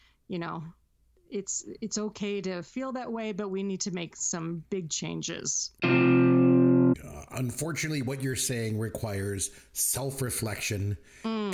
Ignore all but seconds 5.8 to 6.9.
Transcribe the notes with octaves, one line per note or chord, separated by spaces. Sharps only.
C3 F3